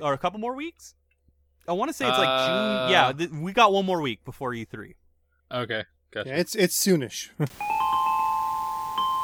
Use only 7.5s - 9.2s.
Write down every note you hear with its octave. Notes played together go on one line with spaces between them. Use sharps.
G#5
A5
C6
C6
A5
A5
C6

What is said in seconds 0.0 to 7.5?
or a couple more weeks. I want to say it's like Uh, June. Yeah, th- we got one more week before E3. Okay, gotcha. Yeah, it's it's soonish.